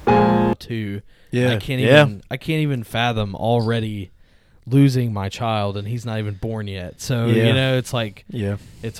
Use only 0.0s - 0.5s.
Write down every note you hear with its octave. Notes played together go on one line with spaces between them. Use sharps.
A#2 F3 G#3 G#5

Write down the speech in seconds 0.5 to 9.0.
too. Yeah. I can't yeah. even I can't even fathom already losing my child and he's not even born yet. So, Yeah. you know, it's like yeah, it's